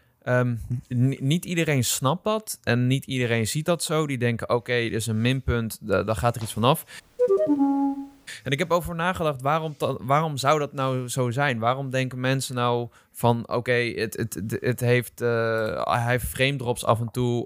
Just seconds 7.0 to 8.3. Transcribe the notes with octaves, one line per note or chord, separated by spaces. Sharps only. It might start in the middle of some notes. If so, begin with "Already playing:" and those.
B4
G4
D#5
D4
C#4